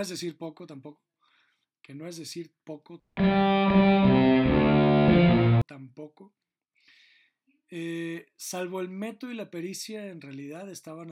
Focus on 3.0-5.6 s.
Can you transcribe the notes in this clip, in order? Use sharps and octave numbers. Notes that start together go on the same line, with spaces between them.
G3
G3
C3
D2
F3
A#2